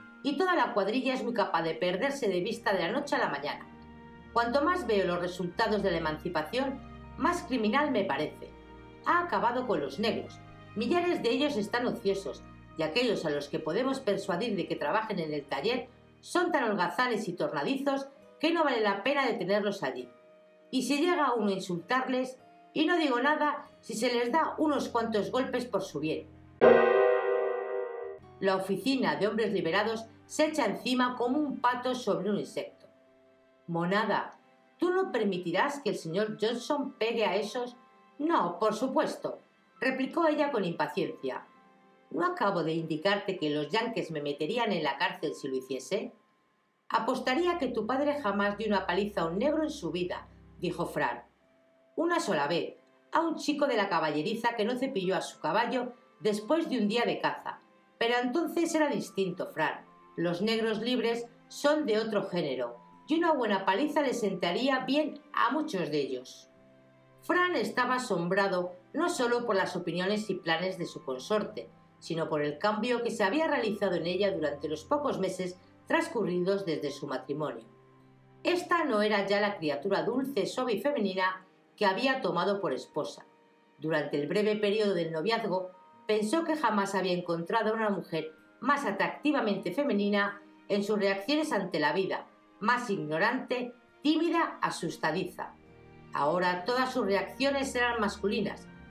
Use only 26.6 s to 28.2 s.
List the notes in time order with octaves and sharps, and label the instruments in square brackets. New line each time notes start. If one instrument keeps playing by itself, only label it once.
[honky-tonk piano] A#3 F#4 G4 B4 C5 D#5